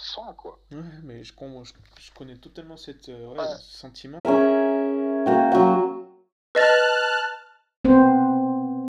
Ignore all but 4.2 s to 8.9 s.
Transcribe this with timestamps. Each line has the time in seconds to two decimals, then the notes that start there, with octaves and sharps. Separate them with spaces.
4.25 C#4 G#4 A#4 E5
5.26 A#3 F#4 G5
5.52 F#3 F#4 F#5
6.55 B4 D#5 A5 F6 F#6 A6
7.85 B3 C4 C5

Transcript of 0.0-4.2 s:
fin, quoi. Ouais, mais je, je, connais totalement cette euh, sentiment.